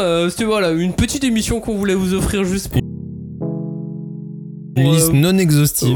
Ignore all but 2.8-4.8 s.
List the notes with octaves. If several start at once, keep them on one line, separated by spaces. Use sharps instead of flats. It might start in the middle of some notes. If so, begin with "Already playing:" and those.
Already playing: F2 C3 E3 G3 A#3
C#3 E3 G#3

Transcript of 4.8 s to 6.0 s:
Une euh, liste non exhaustive.